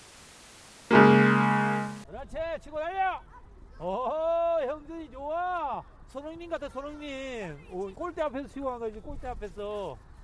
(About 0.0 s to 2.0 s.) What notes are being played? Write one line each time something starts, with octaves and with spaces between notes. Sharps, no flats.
C#3 G#3 A#3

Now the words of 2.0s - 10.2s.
그렇지, 치고 달려. 어, 형들이 좋아. 손흥민 같아, 손흥민. 오, 골대 앞에서 치고 간 거지, 골대 앞에서.